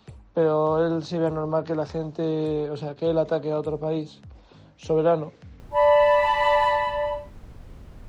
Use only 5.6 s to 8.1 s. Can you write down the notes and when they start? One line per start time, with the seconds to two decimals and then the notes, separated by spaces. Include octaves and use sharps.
5.73 D5 A5 B5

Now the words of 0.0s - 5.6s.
pero él sí ve normal que la gente, o sea, que él ataque a otro país soberano,